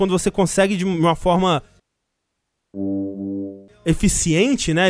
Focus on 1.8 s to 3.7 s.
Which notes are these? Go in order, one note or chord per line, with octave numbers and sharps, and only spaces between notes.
G2
G2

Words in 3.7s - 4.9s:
eficiente, né?